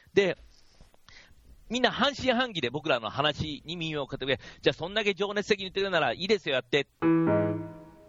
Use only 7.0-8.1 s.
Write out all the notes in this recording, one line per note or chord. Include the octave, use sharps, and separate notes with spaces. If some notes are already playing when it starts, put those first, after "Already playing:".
E3
G#2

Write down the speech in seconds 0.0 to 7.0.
で、みんな半信半疑で僕らの話に耳を傾けて、じゃあそんだけ情熱的に言ってくるならいいですよ、やってっ